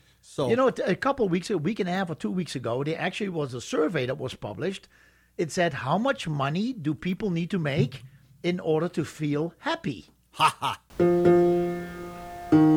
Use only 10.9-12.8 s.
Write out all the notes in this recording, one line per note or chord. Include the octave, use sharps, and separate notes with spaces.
F3
F3
D#3